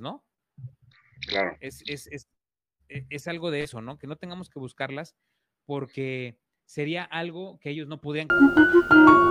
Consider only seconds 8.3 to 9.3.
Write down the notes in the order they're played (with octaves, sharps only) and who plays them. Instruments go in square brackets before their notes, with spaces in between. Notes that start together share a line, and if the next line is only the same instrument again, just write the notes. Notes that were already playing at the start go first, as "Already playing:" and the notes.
Already playing: [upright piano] F6
[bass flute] C#4
[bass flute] D#4 [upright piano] F#6
[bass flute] F4
[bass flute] D#4 [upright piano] F6
[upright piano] C#6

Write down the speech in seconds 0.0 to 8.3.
¿no? Claro. Es, es, es, e, es, algo de eso, ¿no? Que no tengamos que buscarlas porque sería algo que ellos no podrían